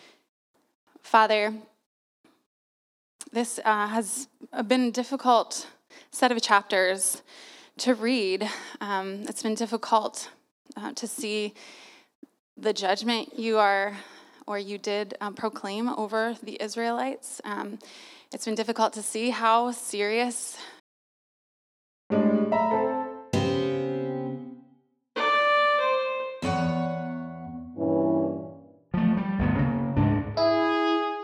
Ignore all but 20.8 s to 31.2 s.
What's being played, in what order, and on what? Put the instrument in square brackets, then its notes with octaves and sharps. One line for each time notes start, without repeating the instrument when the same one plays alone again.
[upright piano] A2 G3 G#3 D4
A3 E5 A#5 B5
C4 A4
[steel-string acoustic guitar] C#3 B3 C4 G4 C5
[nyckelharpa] D5
C5
[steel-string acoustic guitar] E2 B3 C#5 F#5
[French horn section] G2 A#2 E3 C#4
[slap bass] F3 A3
G3
G1 D2 B3
C#3 A#3
D2 G#2 G#3 D4
[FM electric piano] E4 [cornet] G#4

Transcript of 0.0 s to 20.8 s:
Father, this uh, has been a difficult set of chapters to read. Um, it's been difficult uh, to see the judgment you are or you did um, proclaim over the Israelites. Um, it's been difficult to see how serious